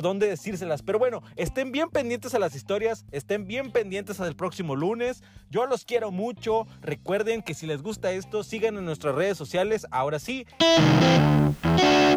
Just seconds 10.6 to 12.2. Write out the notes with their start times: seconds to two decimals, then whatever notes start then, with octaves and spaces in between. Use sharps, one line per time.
10.61 E4
10.77 C2 D#3
11.00 E3 C4
11.17 D2
11.65 E2
11.78 D4 F#4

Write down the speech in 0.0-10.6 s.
dónde decírselas. Pero bueno, estén bien pendientes a las historias, estén bien pendientes al próximo lunes. Yo los quiero mucho. Recuerden que si les gusta esto, sigan en nuestras redes sociales, ahora sí,